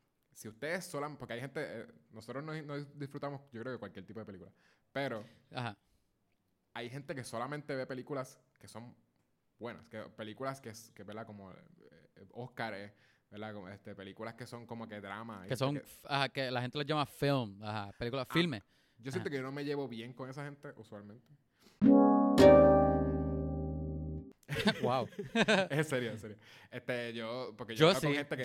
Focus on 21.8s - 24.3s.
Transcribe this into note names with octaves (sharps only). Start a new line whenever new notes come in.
G#3 B3 C#4
D#2 C4 D#4 G4 D5